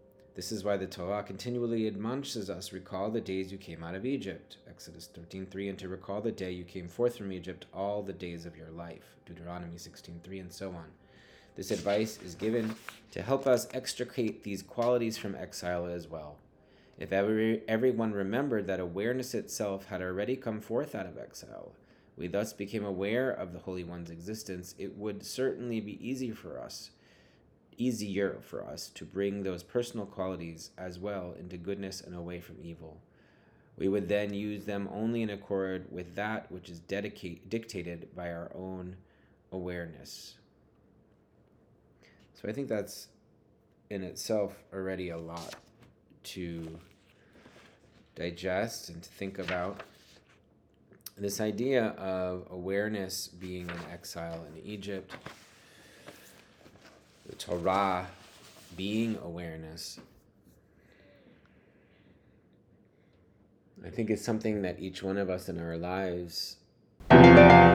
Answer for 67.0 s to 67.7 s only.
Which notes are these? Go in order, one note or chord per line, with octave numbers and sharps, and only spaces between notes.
E2 C3 F3 E5
F5
D5
F5